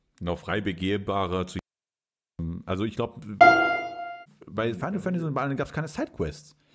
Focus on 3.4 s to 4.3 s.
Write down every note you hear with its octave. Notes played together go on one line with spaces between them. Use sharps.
F5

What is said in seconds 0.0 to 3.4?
Genau, frei begehbare zu. Also ich glaube,